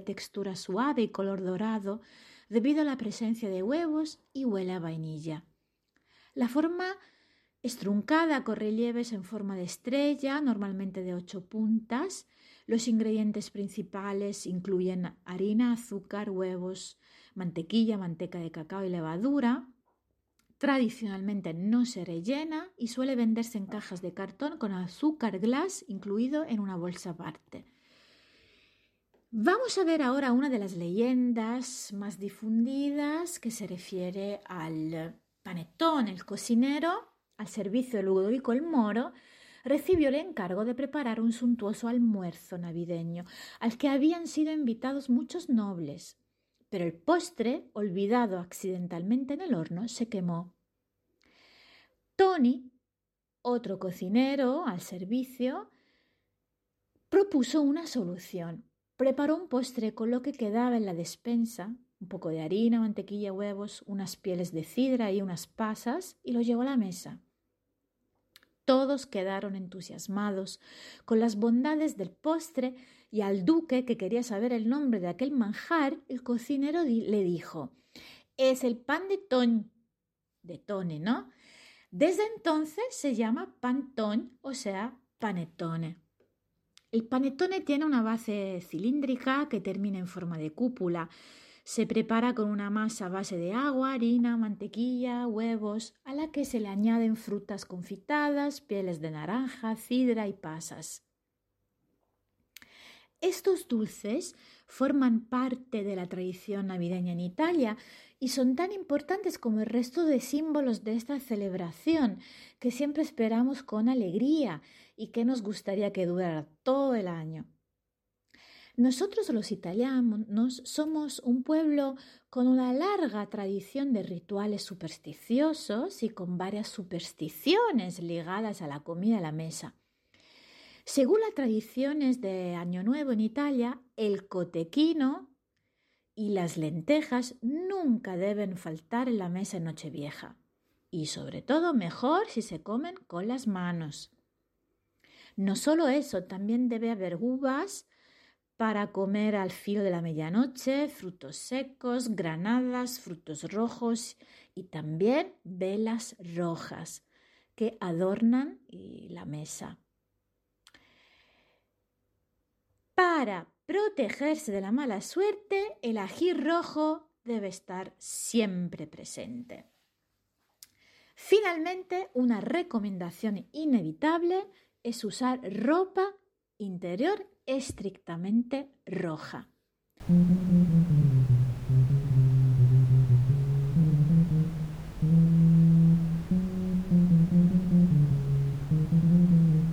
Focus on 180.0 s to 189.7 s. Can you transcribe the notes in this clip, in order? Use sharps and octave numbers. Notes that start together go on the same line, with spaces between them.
F3
F#3
F3
E3
D3
C#3
C3
B2
C3
C#3
C3
B2
C3
C3
B2
C#3
E3
D#3
D3
E3
D#3
D#3
E3
F#3
F3
E3
F3
F#3
F3
D3
C#3
D#3
E3
E3
F3
E3
D#3